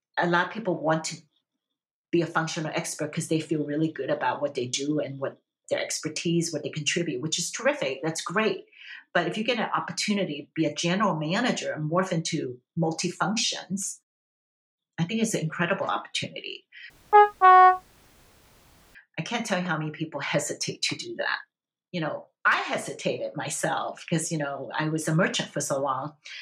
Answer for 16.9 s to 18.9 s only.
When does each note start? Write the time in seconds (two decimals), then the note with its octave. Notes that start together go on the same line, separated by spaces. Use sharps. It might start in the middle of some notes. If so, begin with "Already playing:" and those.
17.13 G#4
17.42 F#4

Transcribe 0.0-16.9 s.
A lot of people want to be a functional expert because they feel really good about what they do and what their expertise, what they contribute, which is terrific. That's great. But if you get an opportunity, to be a general manager and morph into multifunctions, I think it's an incredible opportunity.